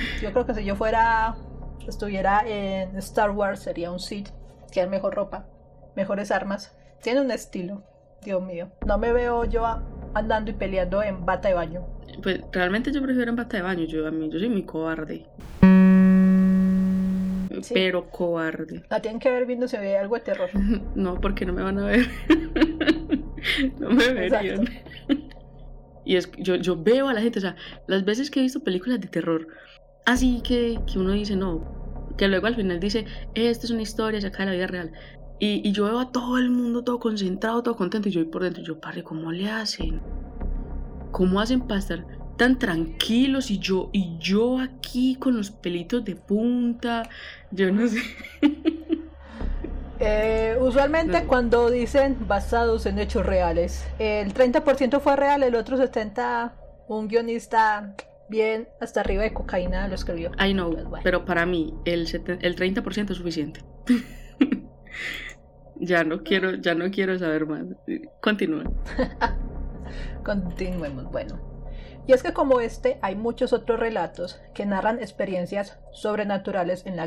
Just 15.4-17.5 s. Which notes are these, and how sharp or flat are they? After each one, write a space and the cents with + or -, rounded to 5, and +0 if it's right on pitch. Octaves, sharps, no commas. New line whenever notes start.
F#3 +30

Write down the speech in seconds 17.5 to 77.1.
Sí. Pero cobarde. La tienen que ver viendo si ve algo de terror. No, porque no me van a ver. no me verían. Y es que yo, yo veo a la gente, o sea, las veces que he visto películas de terror, así que, que uno dice, no, que luego al final dice, esta es una historia sacada de la vida real. Y, y yo veo a todo el mundo todo concentrado, todo contento, y yo voy por dentro, y yo, padre, ¿cómo le hacen? ¿Cómo hacen para estar tan tranquilos? Y yo, y yo aquí con los pelitos de punta, yo no sé. Eh, usualmente No. cuando dicen basados en hechos reales, el 30% fue real, el otro 70% un guionista bien hasta arriba de cocaína lo escribió. I know, Pues bueno. pero para mí el, el 30% es suficiente. ya no quiero, ya no quiero saber más. Continúa. Continuemos, bueno. Y es que como este, hay muchos otros relatos que narran experiencias sobrenaturales en la